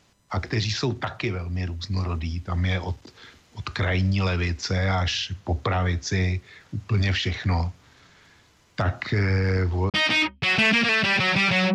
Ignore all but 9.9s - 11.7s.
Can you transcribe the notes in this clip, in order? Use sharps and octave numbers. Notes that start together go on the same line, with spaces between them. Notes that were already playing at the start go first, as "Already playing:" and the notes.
D#4
D#4
F#3
A3
A#3
A#3
A3
G3
F#3
G3
F#3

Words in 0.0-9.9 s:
a kteří jsou taky velmi různorodí, tam je od, od krajní levice až po pravici úplně všechno, tak eh,